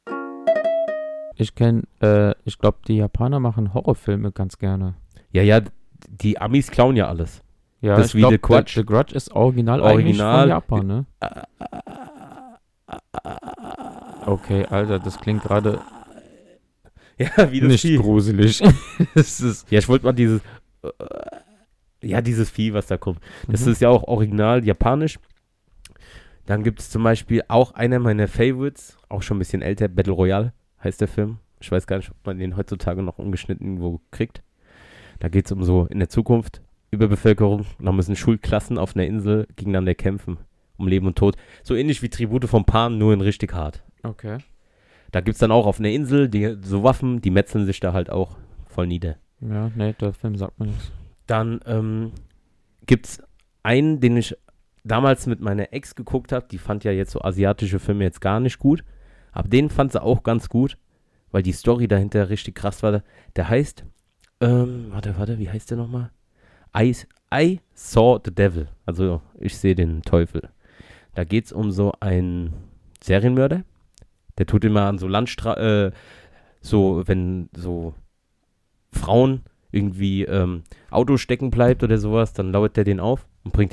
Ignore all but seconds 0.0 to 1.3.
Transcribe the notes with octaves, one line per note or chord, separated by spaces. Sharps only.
C#4 F4 A#4
E5
D#5
E5
D#5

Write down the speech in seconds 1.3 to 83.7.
Ich kenne, äh, ich glaube, die Japaner machen Horrorfilme ganz gerne. Ja, ja, die Amis klauen ja alles. Ja, Das ich wie glaub, The Grudge. The Grudge ist original, Original. eigentlich von Japan, ne? Okay, Alter, das klingt gerade Ja, wie das nicht Vieh. gruselig. das ist, Ja, ich wollte mal dieses, äh, ja, dieses Vieh, was da kommt. Das Mhm. ist ja auch original japanisch. Dann gibt es zum Beispiel auch einer meiner Favorites, auch schon ein bisschen älter, Battle Royale heißt der Film. Ich weiß gar nicht, ob man den heutzutage noch ungeschnitten irgendwo kriegt. Da geht es um so in der Zukunft Überbevölkerung. Da müssen Schulklassen auf einer Insel gegeneinander kämpfen. Um Leben und Tod. So ähnlich wie Tribute von Pan, nur in richtig hart. Okay. Da gibt es dann auch auf einer Insel die, so Waffen, die metzeln sich da halt auch voll nieder. Ja, nee, der Film sagt mir nichts. Dann ähm, gibt es einen, den ich damals mit meiner Ex geguckt habe. Die fand ja jetzt so asiatische Filme jetzt gar nicht gut. Aber den fand sie auch ganz gut, weil die Story dahinter richtig krass war. Der heißt, ähm, warte, warte, wie heißt der nochmal? I, I Saw the Devil. Also ich sehe den Teufel. Da geht es um so einen Serienmörder. Der tut immer an so Landstra äh, so, wenn so Frauen irgendwie ähm, Auto stecken bleibt oder sowas, dann lauert der den auf und bringt